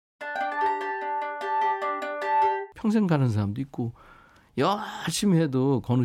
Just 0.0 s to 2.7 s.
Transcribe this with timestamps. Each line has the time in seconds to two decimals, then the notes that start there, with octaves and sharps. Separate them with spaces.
0.21 D4 A5
0.36 G5
0.41 D4
0.52 A5
0.61 G4
0.66 A#5
0.81 G4 A5
1.01 D4
1.22 D4
1.41 G4 A5
1.61 G4
1.82 D4
2.02 D4
2.22 G4 A5
2.42 G4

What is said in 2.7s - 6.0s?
평생 가는 사람도 있고 열심히 해도 건우